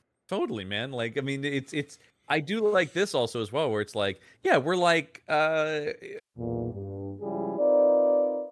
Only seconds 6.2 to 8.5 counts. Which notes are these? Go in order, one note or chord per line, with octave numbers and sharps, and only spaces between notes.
B1 E2 A#2
G2
C#3 F3 G3 G#3 E4 G#4
C4 D#4 F4 A#4 B4 D5